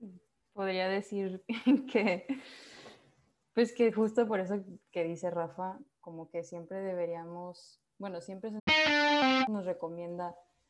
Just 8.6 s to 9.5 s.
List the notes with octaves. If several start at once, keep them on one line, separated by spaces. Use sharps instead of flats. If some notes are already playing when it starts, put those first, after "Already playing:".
D#4
D4
C4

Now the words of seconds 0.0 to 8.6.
podría decir que, pues que justo por eso que dice Rafa, como que siempre deberíamos, bueno, siempre se